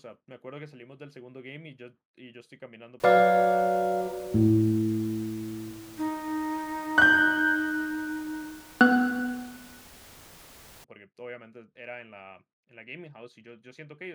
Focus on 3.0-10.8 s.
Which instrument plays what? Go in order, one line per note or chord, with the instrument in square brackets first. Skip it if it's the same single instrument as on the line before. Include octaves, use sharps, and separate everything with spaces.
[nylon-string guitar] F#3 [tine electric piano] B4 D5 F5
[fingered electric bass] A2
[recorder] D#4
[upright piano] F#6 G6
[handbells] B3 F#6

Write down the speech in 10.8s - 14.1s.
porque obviamente era en la, en la gaming house y yo, yo siento que, o